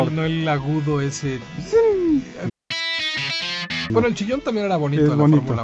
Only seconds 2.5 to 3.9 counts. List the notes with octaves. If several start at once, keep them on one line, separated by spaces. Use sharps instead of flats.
E4
D#4
C#3
E4
F3
E2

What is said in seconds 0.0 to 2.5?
el, no el agudo ese. No.